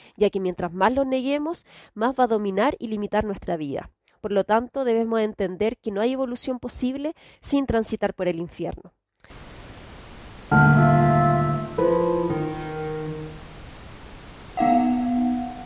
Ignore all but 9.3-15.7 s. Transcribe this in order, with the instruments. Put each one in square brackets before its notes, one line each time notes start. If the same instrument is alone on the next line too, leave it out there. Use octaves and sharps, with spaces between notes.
[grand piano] D#1 G#2 [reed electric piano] D3 A3 A#3 [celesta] F#5 A5 F6
[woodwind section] F4 E5
[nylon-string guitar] F3 E4 B4
D#3
[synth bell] B3 D#4 F5 F#5